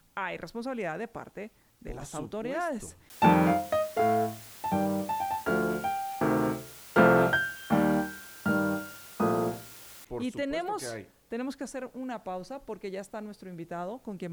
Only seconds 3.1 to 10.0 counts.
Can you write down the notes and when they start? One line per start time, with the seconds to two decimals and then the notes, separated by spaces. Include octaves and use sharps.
3.22 F2 D#3 G3 A5
3.47 F5
3.72 D#5
3.96 A2 A3 F5
4.64 A5
4.72 G2 D#3 G3 G5
5.09 A5
5.20 G5
5.31 A5
5.46 D2 D3 F3 F6
5.84 G5
6.21 D2 C3 D#3
6.96 C2 C3 F3 A3 F6
7.33 G6
7.70 D#2 D#3 G3
8.46 G2 D#3 G3 F6
9.20 C2 A#2 F3 A3 D#6